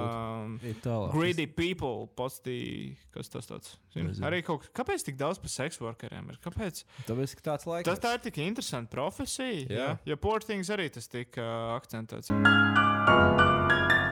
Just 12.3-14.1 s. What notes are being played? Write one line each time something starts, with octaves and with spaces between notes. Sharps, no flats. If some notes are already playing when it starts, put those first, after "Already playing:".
Already playing: G#2 G#3 C#4
F6 G#6
D6 F#6
F#1 F2 F3 G#3 B3 C#6 F6
D6 F#6
F6 G#6
A6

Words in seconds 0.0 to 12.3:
Um, Ir tālāk. Greedy people, postī, kas tas tāds? Arī kaut kas, kāpēc tik daudz par seksu workeriem ir? Kāpēc? Tāpēc, ka tāds laiks. Tas tā ir tik interesanta profesija. Jā, Jā. ja Poor Things arī tas tika uh, akcentēts.